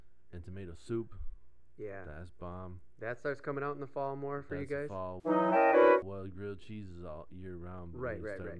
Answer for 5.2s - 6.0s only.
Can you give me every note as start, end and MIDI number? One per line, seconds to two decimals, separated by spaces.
5.25 5.50 52
5.25 5.50 54
5.25 5.50 63
5.52 5.71 61
5.52 5.71 64
5.52 5.71 70
5.52 5.71 75
5.52 5.71 79
5.52 5.71 81
5.72 5.93 61
5.72 5.93 62
5.72 5.93 64
5.72 5.93 66
5.72 5.93 70
5.72 5.93 71